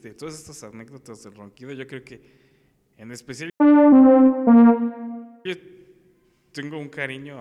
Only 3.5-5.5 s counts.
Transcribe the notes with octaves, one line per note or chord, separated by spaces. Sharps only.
D4
C4
A#3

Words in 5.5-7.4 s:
yo tengo un cariño